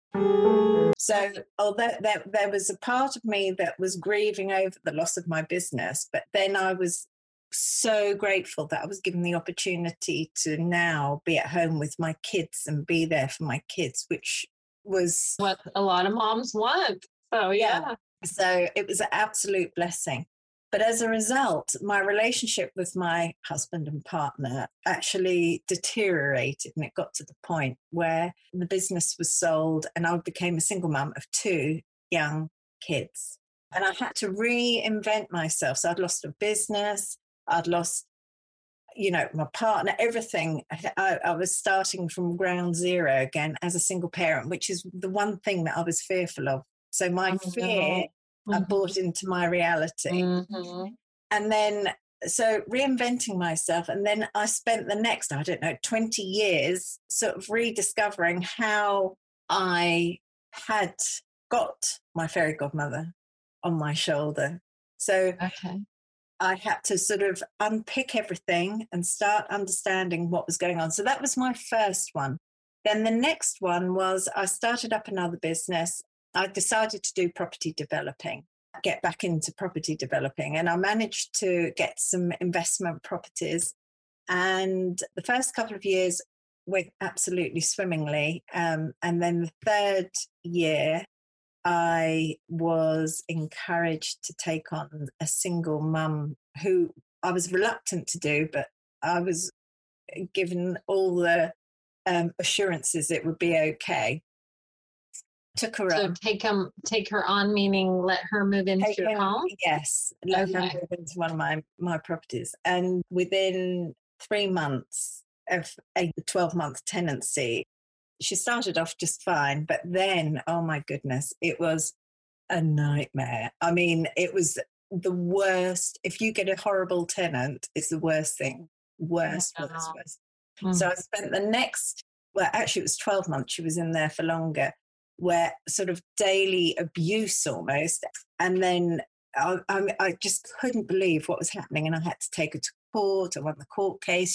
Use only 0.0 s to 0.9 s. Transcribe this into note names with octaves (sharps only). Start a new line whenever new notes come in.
G3 G#4
A3
E3